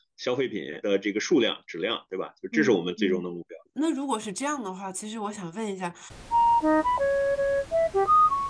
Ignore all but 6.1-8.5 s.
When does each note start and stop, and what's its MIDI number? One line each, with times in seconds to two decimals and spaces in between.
6.31 6.58 82
6.62 6.80 63
6.84 6.97 83
6.99 7.35 73
7.37 7.60 73
7.72 7.86 76
7.94 8.07 67
8.07 8.28 87
8.30 8.47 85